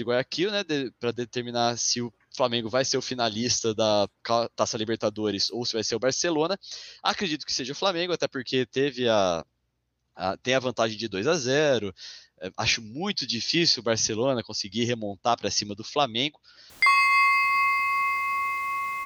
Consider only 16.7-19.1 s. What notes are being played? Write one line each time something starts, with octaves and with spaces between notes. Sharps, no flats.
C#6 C7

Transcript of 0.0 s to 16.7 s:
Guayaquil, né, de, para determinar se o Flamengo vai ser o finalista da Taça Libertadores ou se vai ser o Barcelona. Acredito que seja o Flamengo, até porque teve a, a tem a vantagem de 2 a 0. É, acho muito difícil o Barcelona conseguir remontar para cima do Flamengo.